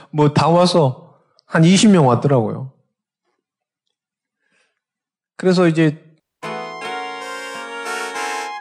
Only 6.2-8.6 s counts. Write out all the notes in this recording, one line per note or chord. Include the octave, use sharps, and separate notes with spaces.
E3 A3 B3 F#4 C6
A3 C#4 F#4 A#4
C5
A#3
A3 F#4 F6
C4 E4 F#4 A4 G#5 C6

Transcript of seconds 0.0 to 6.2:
뭐 다 와서 한 20명 왔더라고요. 그래서 이제